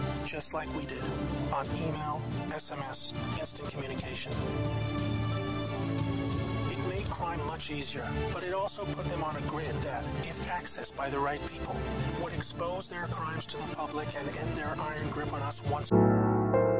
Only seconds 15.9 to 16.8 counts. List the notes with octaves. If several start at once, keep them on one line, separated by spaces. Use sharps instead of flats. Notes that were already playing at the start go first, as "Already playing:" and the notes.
Already playing: B1 A2 F#3 B3 A4
A#4 C5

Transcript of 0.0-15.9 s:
just like we did, on email, SMS, instant communication. It made crime much easier, but it also put them on a grid that, if accessed by the right people, would expose their crimes to the public and end their iron grip on us once